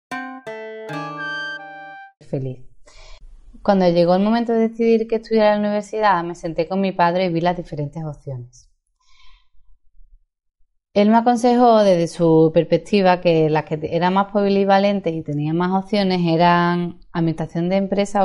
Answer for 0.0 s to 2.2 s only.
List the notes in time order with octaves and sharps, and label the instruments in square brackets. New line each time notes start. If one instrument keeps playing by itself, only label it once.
[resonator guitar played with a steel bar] C4 F#5
A3
[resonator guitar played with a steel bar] D#3 D4 [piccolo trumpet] G#5
[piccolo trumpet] G6
G5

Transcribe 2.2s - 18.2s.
feliz. Cuando llegó el momento de decidir qué estudiar en la universidad, me senté con mi padre y vi las diferentes opciones. Él me aconsejó desde su perspectiva que las que eran más polivalentes y tenían más opciones eran administración de empresa